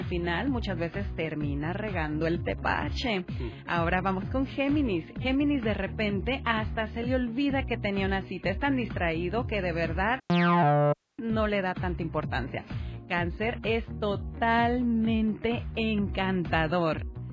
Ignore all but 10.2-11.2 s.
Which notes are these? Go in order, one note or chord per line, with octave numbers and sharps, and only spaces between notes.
F3
D3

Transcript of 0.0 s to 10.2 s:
al final muchas veces termina regando el tepache. Ahora vamos con Géminis. Géminis de repente hasta se le olvida que tenía una cita. Es tan distraído que de verdad